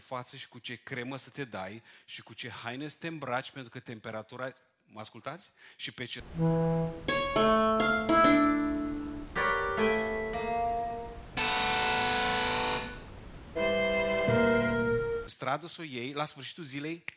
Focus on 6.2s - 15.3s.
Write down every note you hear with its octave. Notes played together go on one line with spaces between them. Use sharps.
E3
C#5
A3
F5
E4
D4
G4 A#4 B4 C#5 D5
A3 E4 G5 G#5
A#3
B3 A4
E3 G3 C5
D2 A#2 A#4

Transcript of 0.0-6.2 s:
față și cu ce cremă să te dai și cu ce haine să te îmbraci pentru că temperatura... Mă ascultați? Și pe ce